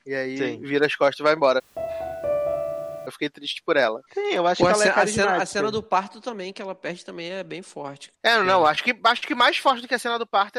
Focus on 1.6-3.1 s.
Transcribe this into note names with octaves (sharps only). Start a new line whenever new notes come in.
E5
F#5
D5
E5